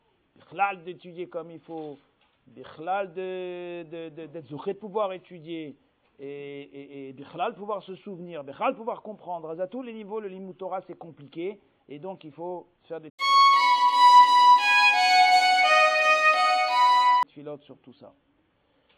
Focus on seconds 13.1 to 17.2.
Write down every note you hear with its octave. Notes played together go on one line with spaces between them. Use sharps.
C#6
B5
B5
B5
G#5
F#5
F#5
D#5
D#5
F#5
B5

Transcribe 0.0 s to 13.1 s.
Bichlal d'étudier comme il faut. Bichlal d'être de, de pouvoir étudier et, et, et pouvoir se souvenir, Bechal pouvoir comprendre. À tous les niveaux, le Limut Torah c'est compliqué, et donc il faut faire des